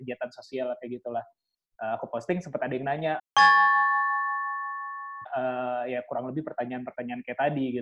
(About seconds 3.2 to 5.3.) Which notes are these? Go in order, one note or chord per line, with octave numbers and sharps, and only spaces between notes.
G#5 C#6 A6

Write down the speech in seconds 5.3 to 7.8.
eh, ya kurang lebih pertanyaan-pertanyaan kayak tadi